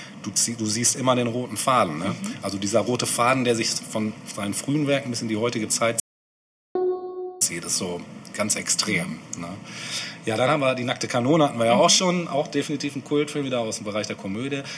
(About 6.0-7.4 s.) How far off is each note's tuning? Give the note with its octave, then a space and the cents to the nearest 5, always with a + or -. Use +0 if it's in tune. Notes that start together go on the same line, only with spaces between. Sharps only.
F#4 -15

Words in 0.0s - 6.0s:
du, du siehst immer den roten Faden. Ne? Also dieser rote Faden, der sich von seinen frühen Werken bis in die heutige Zeit